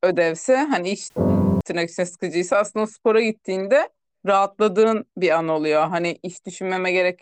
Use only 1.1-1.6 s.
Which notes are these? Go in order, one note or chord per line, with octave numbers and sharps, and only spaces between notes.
G1 F2 C3 B4
C5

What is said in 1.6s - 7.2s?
tırnak içine sıkıcıysa aslında spora gittiğinde rahatladığın bir an oluyor. Hani iş düşünmeme gerek